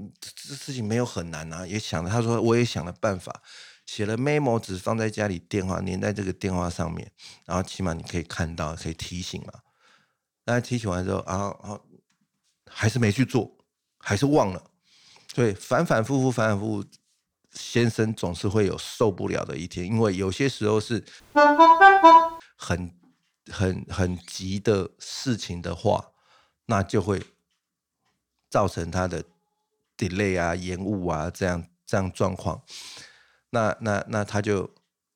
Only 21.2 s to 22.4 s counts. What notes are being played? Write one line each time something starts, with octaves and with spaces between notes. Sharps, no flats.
D4
E4
G4
E4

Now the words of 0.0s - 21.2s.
这事情没有很难啊，也想了，他说我也想了办法，写了 memo 纸放在家里电话粘在这个电话上面，然后起码你可以看到，可以提醒嘛。那提醒完之后，然后然后还是没去做，还是忘了，所以反反复复，反反复复，先生总是会有受不了的一天，因为有些时候是